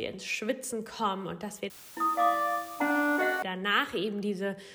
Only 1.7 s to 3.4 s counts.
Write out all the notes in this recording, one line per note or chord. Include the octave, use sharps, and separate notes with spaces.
E4 D#6
D5 F5 D6
C#4 D4 F#5 A#5
F#4 G#4 D#5 F#5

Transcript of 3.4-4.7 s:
danach eben diese